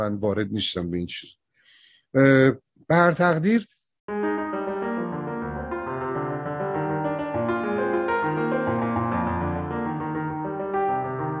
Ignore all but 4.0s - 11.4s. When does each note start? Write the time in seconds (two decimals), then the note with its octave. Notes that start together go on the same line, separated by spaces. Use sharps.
4.08 G#3
4.23 D#4
4.38 D#4
4.53 G3
4.67 G3
4.82 A#3
4.97 F3
5.12 D3
5.27 A#3
5.42 D2
5.56 C4
5.71 F4
5.86 C3
6.01 C3
6.15 D3
6.30 D4
6.45 D3
6.60 G3
6.74 D#3
6.89 D#3
7.04 D4
7.19 D4
7.34 A#2
7.49 F4
7.63 G#3
7.78 C4
7.93 F4
8.08 A#4
8.22 D#3
8.37 A#3
8.52 C4
8.67 A#2
8.82 A#2
8.96 A#2
9.12 F2
9.27 F2
9.41 D3
9.56 D3
9.71 A#3
9.85 D#3
10.00 D#3
10.15 D#3
10.30 D#3
10.44 G3
10.59 G3
10.74 G4
10.88 C3
11.04 C3
11.19 D#3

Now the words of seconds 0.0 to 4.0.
من وارد نیستم به این چیز. به هر تقدیر